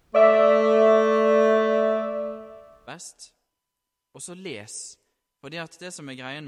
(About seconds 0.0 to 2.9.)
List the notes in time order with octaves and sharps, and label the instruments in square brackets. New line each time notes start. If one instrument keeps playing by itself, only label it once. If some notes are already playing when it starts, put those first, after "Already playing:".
[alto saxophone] A3 [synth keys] D5 E5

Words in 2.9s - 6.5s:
best, og så les. Fordi at det som er greien